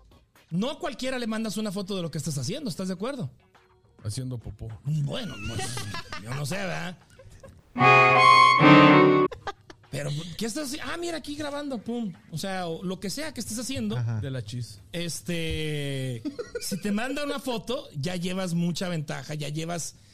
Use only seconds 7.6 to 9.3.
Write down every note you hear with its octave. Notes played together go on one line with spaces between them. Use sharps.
C3 F#4 G#4
C6 C#6
D3 D#3 F#3 C4 D4 D#4
F#4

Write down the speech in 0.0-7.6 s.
No a cualquiera le mandas una foto de lo que estás haciendo, ¿estás de acuerdo? Haciendo popó. Bueno, pues, yo no sé, ¿verdad?